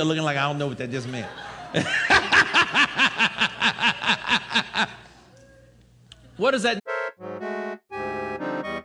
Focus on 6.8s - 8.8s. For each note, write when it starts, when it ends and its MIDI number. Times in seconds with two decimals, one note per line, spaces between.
6.87 7.08 69
6.87 7.08 70
6.87 7.08 72
6.87 7.08 73
6.87 7.08 76
7.19 7.38 44
7.19 7.38 54
7.40 7.73 56
7.40 7.73 57
7.40 7.73 66
7.92 8.36 38
7.92 8.36 44
7.92 8.36 67
7.92 8.36 80
8.39 8.61 50
8.39 8.61 53
8.39 8.61 55
8.39 8.61 60
8.39 8.61 62
8.39 8.61 63
8.63 8.78 40
8.63 8.78 55
8.63 8.78 75
8.63 8.78 85